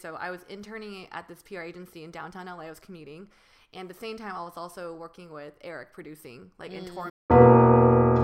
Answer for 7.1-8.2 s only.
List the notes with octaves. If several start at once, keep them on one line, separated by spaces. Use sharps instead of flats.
E1 A#3 B4